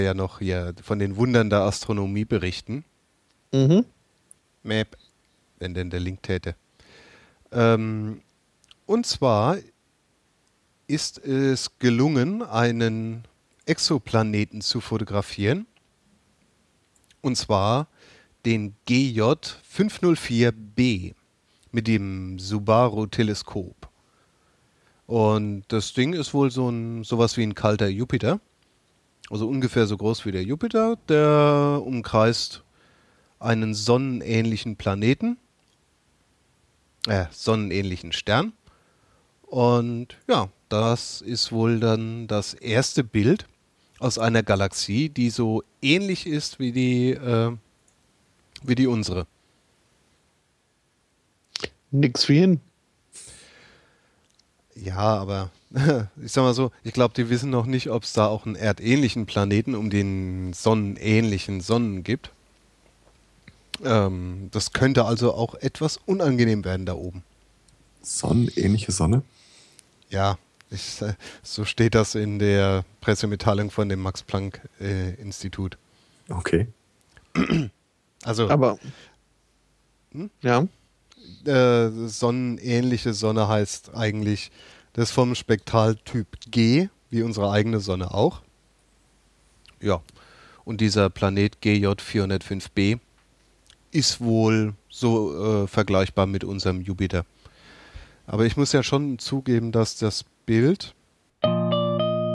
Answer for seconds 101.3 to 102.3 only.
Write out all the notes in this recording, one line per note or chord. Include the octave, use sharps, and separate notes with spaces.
A#2 F3 D#5
D5
D#5